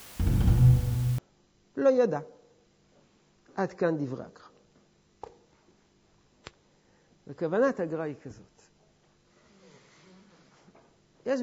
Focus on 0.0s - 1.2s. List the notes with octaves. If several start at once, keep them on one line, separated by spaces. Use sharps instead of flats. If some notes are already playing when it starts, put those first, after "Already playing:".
F#2
B2
G#2
A#2
B2